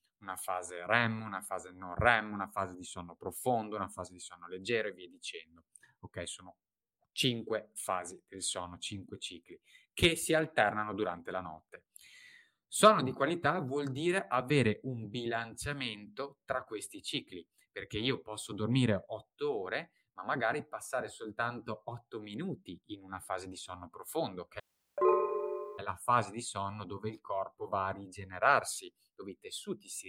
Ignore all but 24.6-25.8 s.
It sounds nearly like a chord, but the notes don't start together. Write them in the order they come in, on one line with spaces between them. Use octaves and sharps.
D5 F#4 A4 A5 G#4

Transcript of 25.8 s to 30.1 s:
è la fase di sonno dove il corpo va a rigenerarsi, dove i tessuti si